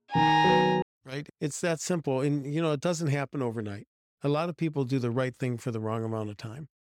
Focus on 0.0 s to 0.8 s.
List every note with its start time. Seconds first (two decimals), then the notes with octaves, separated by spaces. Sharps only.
0.14 D#3 G#5 A#5
0.44 F#3 B3